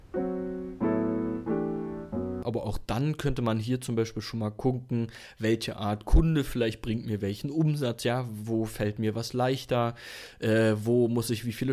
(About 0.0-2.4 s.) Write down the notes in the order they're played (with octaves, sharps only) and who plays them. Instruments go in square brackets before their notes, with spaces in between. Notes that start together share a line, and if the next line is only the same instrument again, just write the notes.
[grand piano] F#3 C4 F#4
A2 F#3 B3 E4 A4
E3 A3 D4 G4
F#2 F#3 B3 F#4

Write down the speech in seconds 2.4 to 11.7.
aber auch dann könnte man hier zum Beispiel schon mal gucken, welche Art Kunde vielleicht bringt mir welchen Umsatz, ja, wo fällt mir was leichter, äh, wo muss ich wie viele